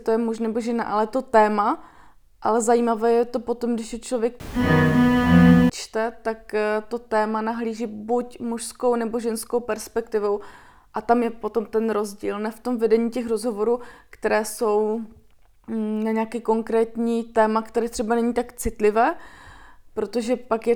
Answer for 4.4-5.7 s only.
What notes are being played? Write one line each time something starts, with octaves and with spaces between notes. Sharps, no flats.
F#2 D#3 B3
B3
F2 F3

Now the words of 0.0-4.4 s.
to je muž nebo žena, ale to téma, ale zajímavé je to potom, když je člověk